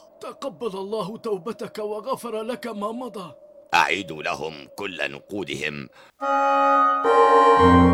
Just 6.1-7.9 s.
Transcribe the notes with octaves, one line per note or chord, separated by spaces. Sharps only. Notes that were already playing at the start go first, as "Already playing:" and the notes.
C#4 D#5 F#5 D#6
C#4 D4 F4 G4 A#4 G5
F2 C6 C#6